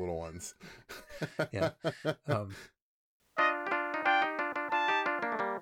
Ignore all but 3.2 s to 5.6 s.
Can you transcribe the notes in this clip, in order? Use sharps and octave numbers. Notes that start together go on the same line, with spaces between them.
D4 F4 D#5
G4
D4 F4
D#4
D4 F4 G5
D#4 G4
D4 F4
D4 F4
D4 F4 A5
D#4 G4
D4 F4
A#3 D4
A3
G3 A#3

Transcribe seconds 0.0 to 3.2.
little ones. Yeah. Um,